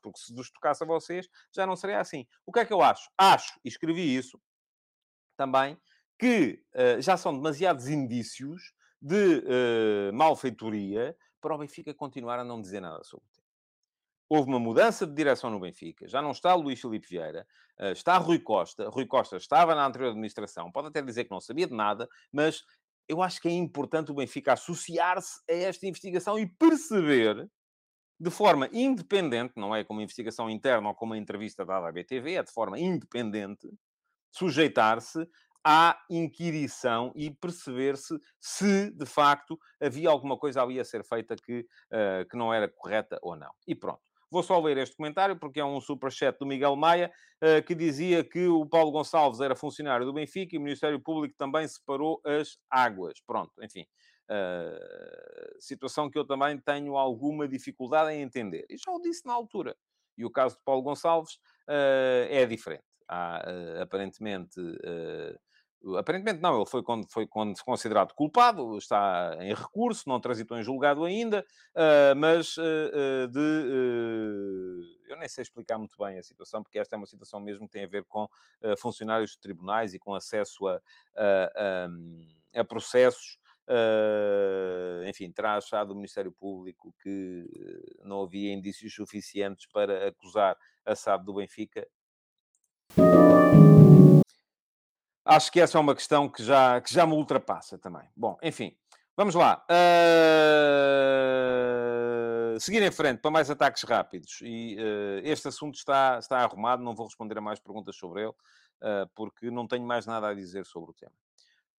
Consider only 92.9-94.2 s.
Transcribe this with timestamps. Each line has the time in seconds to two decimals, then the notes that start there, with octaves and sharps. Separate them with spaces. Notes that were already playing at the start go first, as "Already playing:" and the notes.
92.97 F3 A3 C4 C#4 F#4 D#5
93.13 C4 D4 D#4 F4 B4 D5
93.29 C#5 D5
93.53 D#3 F3 G#3 C4 C#4
93.77 B2 D3 F#3 C4 F#4
93.93 F#3 G3 C#4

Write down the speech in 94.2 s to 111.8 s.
Acho que essa é uma questão que já, que já me ultrapassa também. Bom, enfim, vamos lá. Uh... Seguir em frente para mais ataques rápidos. E uh, este assunto está, está arrumado, não vou responder a mais perguntas sobre ele, uh, porque não tenho mais nada a dizer sobre o tema.